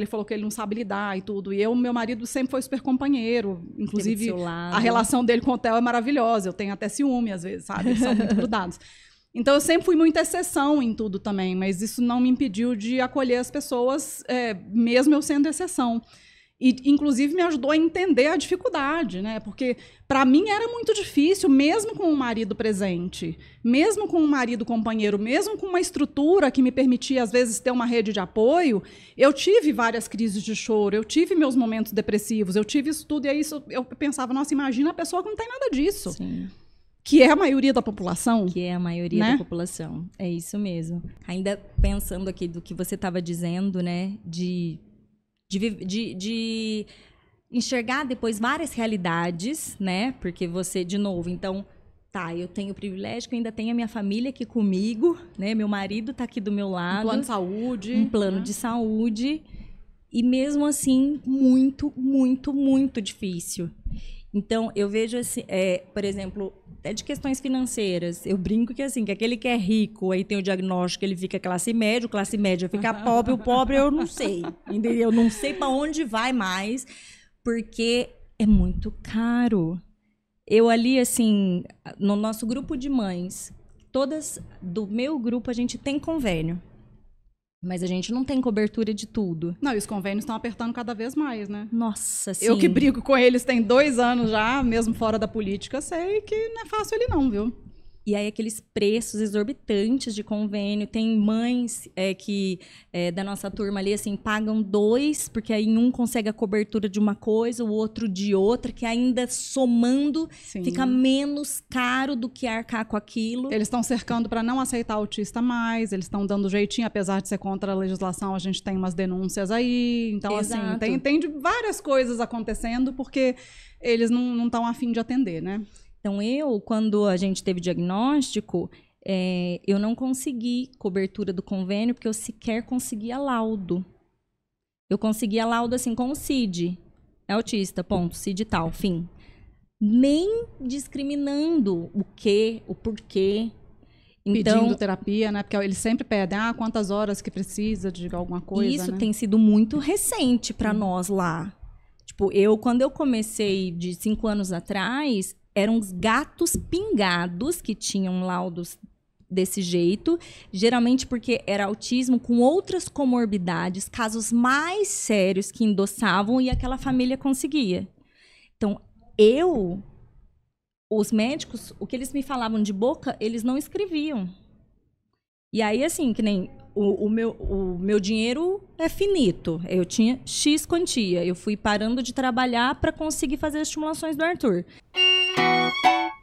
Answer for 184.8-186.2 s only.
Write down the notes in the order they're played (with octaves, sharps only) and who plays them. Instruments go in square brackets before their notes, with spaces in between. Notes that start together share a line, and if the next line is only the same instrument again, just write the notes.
[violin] F#4 F7
[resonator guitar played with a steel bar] E3 B3 F#4 [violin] C#6
[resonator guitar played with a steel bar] E4 F#5 A5